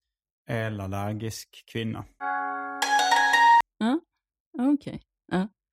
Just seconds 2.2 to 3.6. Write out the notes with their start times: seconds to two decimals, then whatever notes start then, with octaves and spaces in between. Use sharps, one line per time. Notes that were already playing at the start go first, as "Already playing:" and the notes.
Already playing: C#4 G#4 F#5
2.82 G#5
2.99 F#5
3.11 A#5
3.16 G#5
3.33 A#5